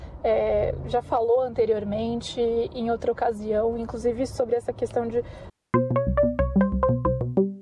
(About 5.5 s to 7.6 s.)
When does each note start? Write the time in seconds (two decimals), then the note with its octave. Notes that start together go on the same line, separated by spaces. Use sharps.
5.74 B2 C5
5.91 B2
5.96 C#5
6.07 C2
6.17 D5
6.23 B2
6.39 C2 C#5
6.56 G3
6.61 C5
6.72 C2
6.83 C5
6.89 B2
7.05 C2 C5
7.21 B2
7.37 G3